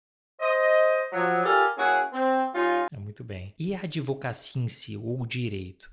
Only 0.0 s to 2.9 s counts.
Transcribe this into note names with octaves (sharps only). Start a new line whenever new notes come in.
C5 D#5
F3 F#3
F4 G4 A4 A#4 D5 G#5
A#3 C#4 E4 F#4 G#4
C4
G3 C#4 D#4 F4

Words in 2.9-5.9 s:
É muito bem. E a advocacia em si, ou o direito?